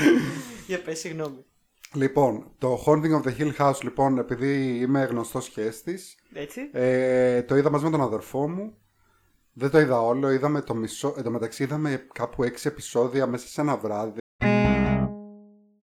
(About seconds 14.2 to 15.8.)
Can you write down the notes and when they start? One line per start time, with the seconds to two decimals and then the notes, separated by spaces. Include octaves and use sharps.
14.42 B2 G#3
14.64 C2
14.86 C2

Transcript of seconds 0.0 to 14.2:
Για πες, συγγνώμη. Λοιπόν, το Haunting of the Hill House, λοιπόν, επειδή είμαι γνωστός χέστη, Έτσι. ε, το είδα μαζί με τον αδερφό μου. Δεν το είδα όλο, είδαμε το μισό. Εν τω μεταξύ, είδαμε κάπου έξι επεισόδια μέσα σε ένα βράδυ.